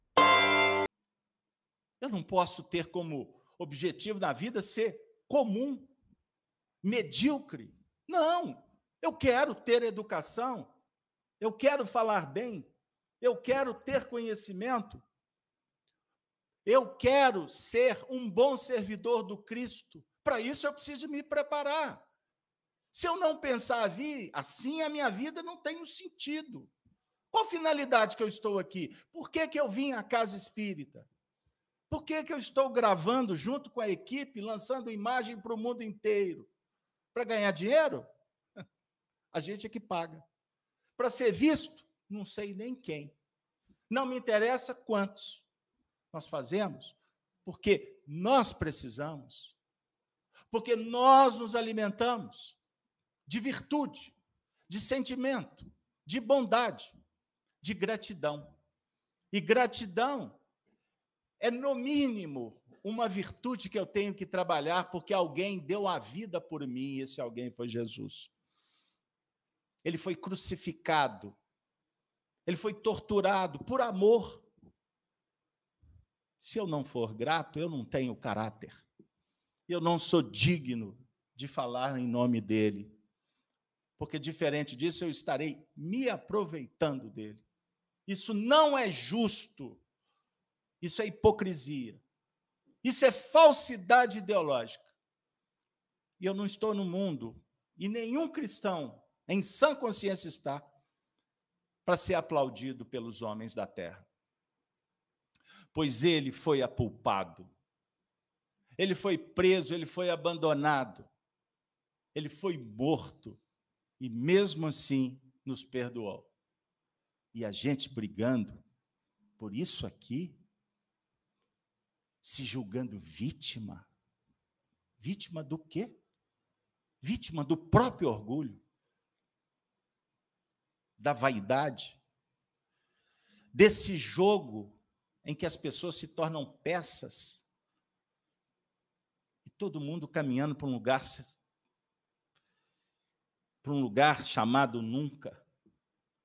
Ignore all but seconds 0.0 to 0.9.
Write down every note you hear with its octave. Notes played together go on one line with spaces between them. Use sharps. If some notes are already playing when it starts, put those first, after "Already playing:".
G2 C5 E5 F5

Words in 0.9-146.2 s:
Eu não posso ter como objetivo na vida ser comum, medíocre. Não, eu quero ter educação, eu quero falar bem, eu quero ter conhecimento, eu quero ser um bom servidor do Cristo. Para isso eu preciso me preparar. Se eu não pensar assim, a minha vida não tem um sentido. Qual finalidade que eu estou aqui? Por que, que eu vim à casa espírita? Por que, que eu estou gravando junto com a equipe, lançando imagem para o mundo inteiro? Para ganhar dinheiro? A gente é que paga. Para ser visto? Não sei nem quem. Não me interessa quantos nós fazemos porque nós precisamos, porque nós nos alimentamos de virtude, de sentimento, de bondade, de gratidão. E gratidão é, no mínimo, uma virtude que eu tenho que trabalhar porque alguém deu a vida por mim e esse alguém foi Jesus. Ele foi crucificado, ele foi torturado por amor se eu não for grato, eu não tenho caráter. Eu não sou digno de falar em nome dele. Porque, diferente disso, eu estarei me aproveitando dele. Isso não é justo. Isso é hipocrisia. Isso é falsidade ideológica. E eu não estou no mundo, e nenhum cristão em sã consciência está, para ser aplaudido pelos homens da terra pois ele foi apulpado. Ele foi preso, ele foi abandonado. Ele foi morto e mesmo assim nos perdoou. E a gente brigando por isso aqui, se julgando vítima. Vítima do quê? Vítima do próprio orgulho, da vaidade, desse jogo em que as pessoas se tornam peças e todo mundo caminhando para um lugar para um lugar chamado nunca,